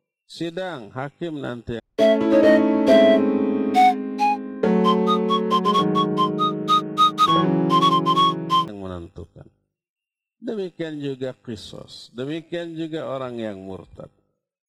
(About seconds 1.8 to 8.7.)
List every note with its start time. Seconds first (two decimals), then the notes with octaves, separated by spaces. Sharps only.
1.99 A3 C#4 E5
2.21 E4
2.31 D#4 C#5
2.43 A3 C#4 D#5
2.87 G#3 C4 E5
3.75 F#5
4.19 G#5
4.63 F#3 A3
4.85 C6
5.07 D#6
5.29 C#6
5.51 F#3 C6
5.65 G#3 C6
5.73 C#6
5.78 D#3 F#3
5.95 C#6
6.18 C6
6.39 D#6
6.69 D#6
6.98 D#6
7.19 D#6
7.27 E3 C#6
7.36 F#3
7.44 C#3 E3
7.71 C6
7.81 C#6
7.91 C6
8.06 C6
8.15 C#6
8.51 C6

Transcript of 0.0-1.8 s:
sidang hakim nanti